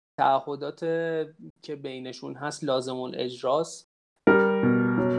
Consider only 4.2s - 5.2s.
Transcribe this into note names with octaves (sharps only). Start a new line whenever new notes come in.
G3 A#4
B2
F#3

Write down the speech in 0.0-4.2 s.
تعهدات که بینشون هست لازم الاجراست